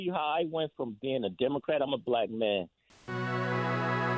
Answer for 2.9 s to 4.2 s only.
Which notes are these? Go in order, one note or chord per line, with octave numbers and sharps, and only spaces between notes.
B2 F#3 F#4
E5
C#5
B4
E4 G#4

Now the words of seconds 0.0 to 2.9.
you how I went from being a Democrat, I'm a black man,